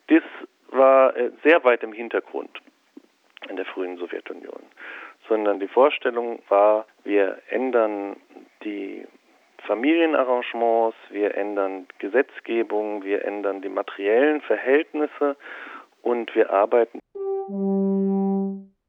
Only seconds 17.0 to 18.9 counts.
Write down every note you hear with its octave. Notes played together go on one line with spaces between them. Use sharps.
G4
G3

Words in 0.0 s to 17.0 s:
Das war äh, sehr weit im Hintergrund in der frühen Sowjetunion, sondern die Vorstellung war, wir ändern die Familienarrangements, wir ändern Gesetzgebung, wir ändern die materiellen Verhältnisse und wir arbeiten